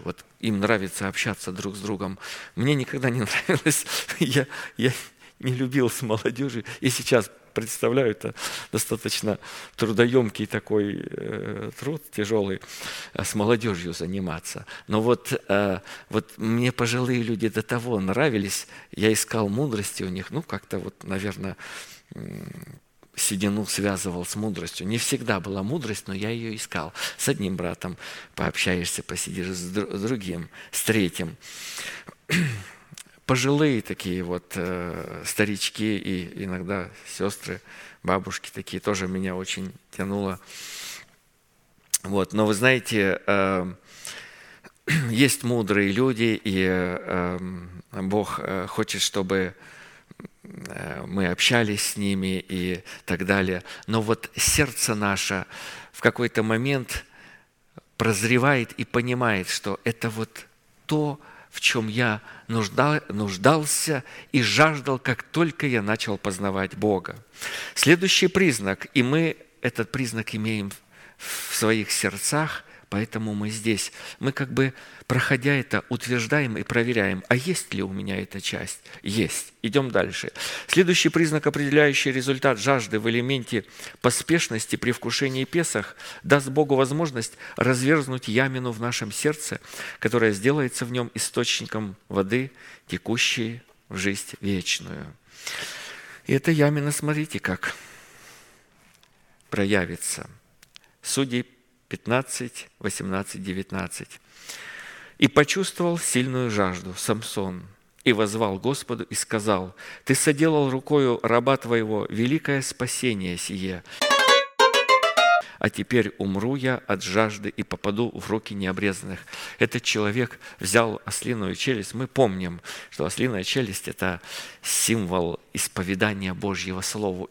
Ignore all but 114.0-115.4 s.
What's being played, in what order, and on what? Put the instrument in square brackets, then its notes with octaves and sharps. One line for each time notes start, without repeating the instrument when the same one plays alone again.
[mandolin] D5
C#5
C5
B4 C#5
A#4 C5
B4 C#5
C5 D5
D5 E5
D#5 F5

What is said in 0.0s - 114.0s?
Вот им нравится общаться друг с другом. Мне никогда не нравилось. Я, я не любил с молодежью. И сейчас представляю, это достаточно трудоемкий такой э, труд, тяжелый, э, с молодежью заниматься. Но вот, э, вот мне пожилые люди до того нравились, я искал мудрости у них, ну, как-то вот, наверное, седину связывал с мудростью. Не всегда была мудрость, но я ее искал. С одним братом пообщаешься, посидишь с другим, с третьим пожилые такие вот э, старички и иногда сестры, бабушки такие, тоже меня очень тянуло. Вот, но вы знаете, э, есть мудрые люди, и э, Бог хочет, чтобы э, мы общались с ними и так далее. Но вот сердце наше в какой-то момент прозревает и понимает, что это вот то, в чем я нужда- нуждался и жаждал, как только я начал познавать Бога. Следующий признак, и мы этот признак имеем в своих сердцах, поэтому мы здесь. Мы как бы, проходя это, утверждаем и проверяем, а есть ли у меня эта часть? Есть. Идем дальше. Следующий признак, определяющий результат жажды в элементе поспешности при вкушении Песах, даст Богу возможность разверзнуть ямину в нашем сердце, которая сделается в нем источником воды, текущей в жизнь вечную. И эта ямина, смотрите, как проявится. Судей 15, 18, 19. «И почувствовал сильную жажду Самсон, и возвал Господу и сказал, «Ты соделал рукою раба твоего великое спасение сие,